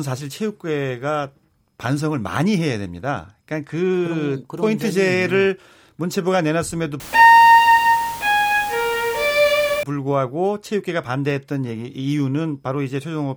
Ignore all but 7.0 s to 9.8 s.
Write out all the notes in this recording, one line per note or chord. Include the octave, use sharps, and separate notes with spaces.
A#5
G#5
A#4
D5